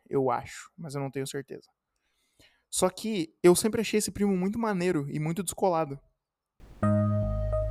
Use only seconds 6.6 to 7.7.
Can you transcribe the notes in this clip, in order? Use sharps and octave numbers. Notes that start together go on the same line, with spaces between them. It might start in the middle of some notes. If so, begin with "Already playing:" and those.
G#2 D#5
G#1
D#5